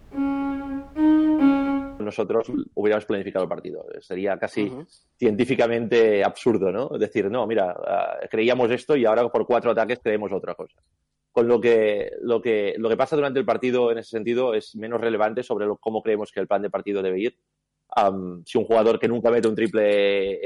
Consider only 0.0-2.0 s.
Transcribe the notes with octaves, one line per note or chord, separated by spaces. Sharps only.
C#4
D#4
C#4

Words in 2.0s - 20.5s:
nosotros hubiéramos planificado el partido. Sería casi Ujú. científicamente absurdo, ¿no? Decir, no, mira, ah, creíamos esto y ahora por cuatro ataques creemos otra cosa. Con lo que, lo que, lo que pasa durante el partido en ese sentido es menos relevante sobre lo- cómo creemos que el plan de partido debe ir. Am, si un jugador que nunca mete un triple